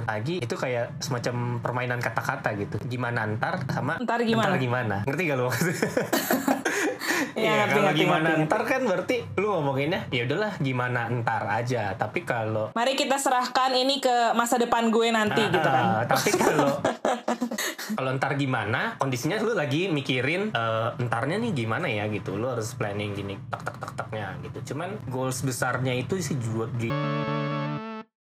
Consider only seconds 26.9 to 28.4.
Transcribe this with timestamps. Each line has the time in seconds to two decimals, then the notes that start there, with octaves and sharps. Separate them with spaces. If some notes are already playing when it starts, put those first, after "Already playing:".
Already playing: D3 C#5
27.03 A3
27.27 D3
27.51 A3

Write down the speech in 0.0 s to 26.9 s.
lagi itu kayak semacam permainan kata-kata gitu. Gimana ntar sama Ntar gimana? gimana ngerti gak lu maksudnya Iya, ngerti, kalau ngerti, gimana ngerti, ntar kan berarti lu ngomonginnya ya udahlah gimana ntar aja. Tapi kalau Mari kita serahkan ini ke masa depan gue nanti Ah, gitu kan. ah, tapi kalau kalau ntar gimana kondisinya lu lagi mikirin eh, entarnya nih gimana ya? Gitu. Lu harus planning gini tak tak tak taknya gitu. Cuman goals besarnya itu sih di